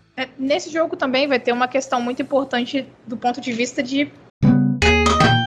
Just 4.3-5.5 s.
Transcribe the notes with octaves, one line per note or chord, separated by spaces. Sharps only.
C#3 G3 B3
D#2 G#4
D#5
A#2 D#3 G5